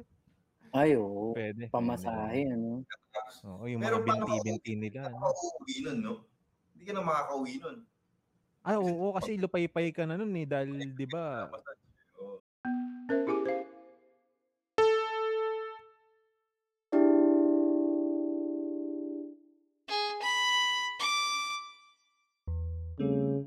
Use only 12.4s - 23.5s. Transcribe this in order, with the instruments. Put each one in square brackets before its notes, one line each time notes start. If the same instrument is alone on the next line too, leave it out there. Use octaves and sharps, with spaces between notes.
[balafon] B3
C#4 A#4 C5 E5
E4 G4 G#4 G#5 D6
C5 F5
[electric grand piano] A4
[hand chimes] D4 E4 G4 G#4 D5
[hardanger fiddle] G#4
B5
D6
[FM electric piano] E2
[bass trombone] C#3 [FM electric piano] G3 A3 C4